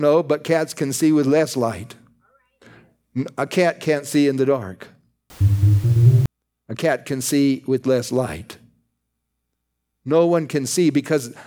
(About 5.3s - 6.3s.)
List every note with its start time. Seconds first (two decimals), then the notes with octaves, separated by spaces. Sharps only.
5.40 G2
5.62 G#2
5.84 A#2
5.96 A#2
6.06 C3